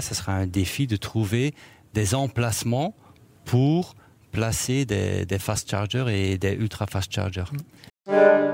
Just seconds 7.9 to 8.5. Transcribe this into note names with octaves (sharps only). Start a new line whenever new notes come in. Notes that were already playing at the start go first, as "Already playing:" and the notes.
D3 G3 G#3 D4